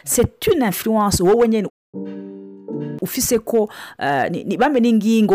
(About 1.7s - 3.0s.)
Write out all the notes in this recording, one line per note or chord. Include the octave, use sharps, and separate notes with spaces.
G3 D4 G4 A#4
D3 F3 A#3 D4 A4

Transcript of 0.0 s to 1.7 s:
C'est une influence. Wowe nyine